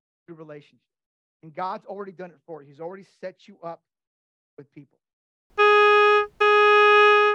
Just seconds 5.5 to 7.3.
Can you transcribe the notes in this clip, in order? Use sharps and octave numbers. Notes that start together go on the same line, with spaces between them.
G#4
G#4